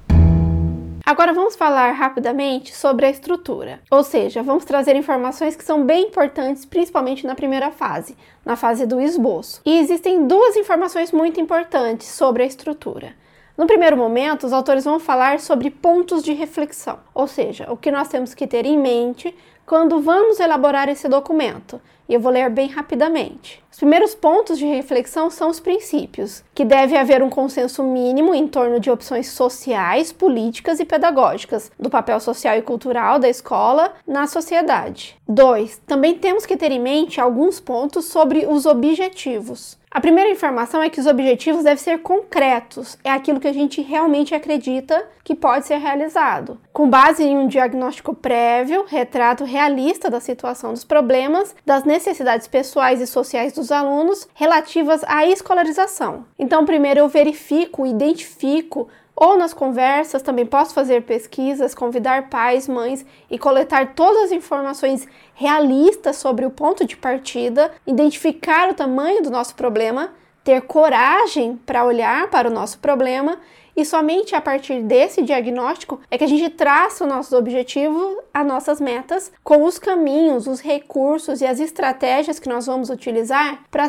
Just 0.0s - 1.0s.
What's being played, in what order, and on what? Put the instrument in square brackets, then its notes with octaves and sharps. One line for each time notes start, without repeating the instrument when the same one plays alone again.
[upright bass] E2 D#3